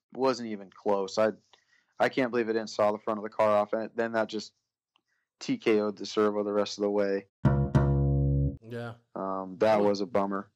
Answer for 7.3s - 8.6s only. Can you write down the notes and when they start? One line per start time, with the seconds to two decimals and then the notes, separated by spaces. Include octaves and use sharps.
7.45 C#2
7.75 C#2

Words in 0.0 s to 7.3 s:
wasn't even close. I I can't believe I didn't saw the front of the car off, and then that just TKO'd the servo the rest of the way.